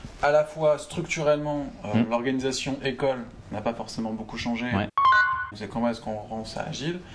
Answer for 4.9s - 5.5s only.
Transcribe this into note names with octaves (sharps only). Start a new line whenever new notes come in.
C#6
C6
F#6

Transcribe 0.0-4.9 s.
à la fois structurellement, euh, mmh. l'organisation école n'a pas forcément beaucoup changé. Ouais.